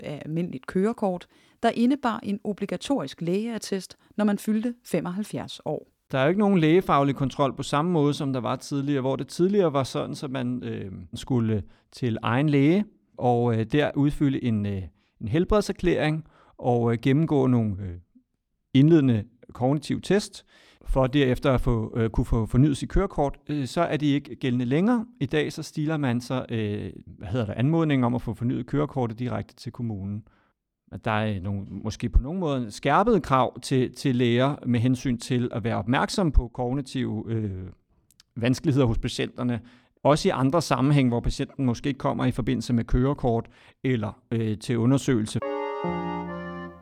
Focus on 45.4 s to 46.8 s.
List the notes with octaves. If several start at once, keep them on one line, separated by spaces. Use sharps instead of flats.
D4 G#4 C#5 A#5
E2 F3
C4 F4 D5